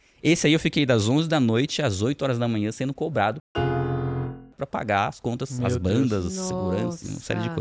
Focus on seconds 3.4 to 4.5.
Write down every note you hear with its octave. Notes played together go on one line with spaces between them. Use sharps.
F1 C#3 F4 G#4 F#6 F7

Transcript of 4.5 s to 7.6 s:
pra pagar as contas, Meu as Deus. bandas, a segurança, uma série de Nossa.